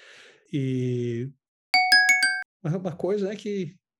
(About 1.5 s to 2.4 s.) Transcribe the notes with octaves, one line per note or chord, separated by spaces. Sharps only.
F#5
G#6
C#7
G6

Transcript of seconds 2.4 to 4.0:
uma coisa é que,